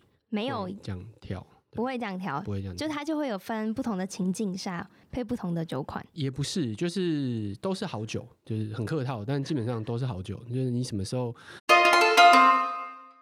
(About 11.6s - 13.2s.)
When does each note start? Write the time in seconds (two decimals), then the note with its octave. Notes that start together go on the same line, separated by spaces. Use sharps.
11.69 F4 D#5
11.85 F4
11.93 C6
12.01 A4
12.17 F4 D#6
12.33 C4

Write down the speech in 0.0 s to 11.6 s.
没有这样挑。不会这样调，不会这样，就它就会有分不同的情境下配不同的酒款，也不是，就是都是好酒，就是很客套，但基本上都是好酒。就是你什么时候